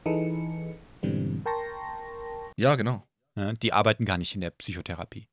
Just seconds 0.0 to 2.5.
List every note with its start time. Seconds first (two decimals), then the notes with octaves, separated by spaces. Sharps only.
0.06 E3 D#4 G#4 A4 B4 C#7
1.03 G#2 B2 D3 E3 G3 C4
1.46 A#4 G5 A5 C6 C#6 A#6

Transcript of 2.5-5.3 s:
ja, genau. Ne? Die arbeiten gar nicht in der Psychotherapie.